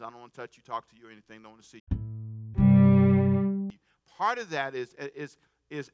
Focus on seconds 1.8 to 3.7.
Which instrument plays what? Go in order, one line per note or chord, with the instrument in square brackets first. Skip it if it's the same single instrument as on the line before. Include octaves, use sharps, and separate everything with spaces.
[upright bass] A2
[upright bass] G2 C3 [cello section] G3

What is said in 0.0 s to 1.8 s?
I don't want to touch you, talk to you, or anything. Don't want to see